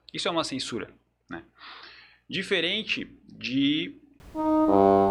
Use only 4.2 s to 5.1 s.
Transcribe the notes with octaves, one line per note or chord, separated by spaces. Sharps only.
D#4
G2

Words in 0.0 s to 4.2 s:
Isso é uma censura, né? Diferente de